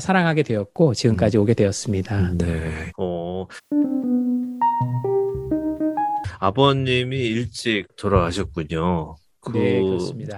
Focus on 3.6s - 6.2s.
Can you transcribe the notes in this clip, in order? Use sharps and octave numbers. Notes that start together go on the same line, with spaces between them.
D4
C4
B3
A#5
B2
G4
C2
D#4
D#4
G#5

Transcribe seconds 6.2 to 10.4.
아버님이 일찍 돌아가셨군요. 그, 네, 그렇습니다.